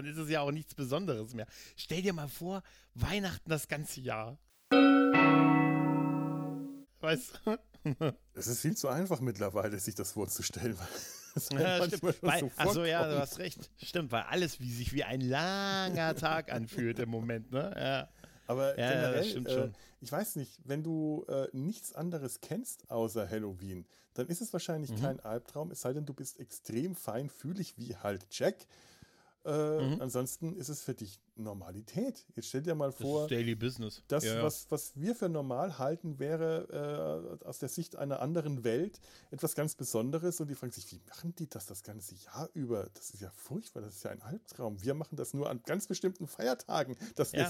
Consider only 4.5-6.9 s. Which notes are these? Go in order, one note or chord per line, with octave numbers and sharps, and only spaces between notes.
C#4 B4 C#5
D#3 F#3 E5